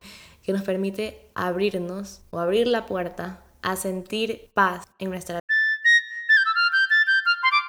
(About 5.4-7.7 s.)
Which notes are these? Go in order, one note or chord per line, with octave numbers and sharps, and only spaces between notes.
A6
A#6
A6
G6
E6
F6
G6
A6
G6
F6
C6
D6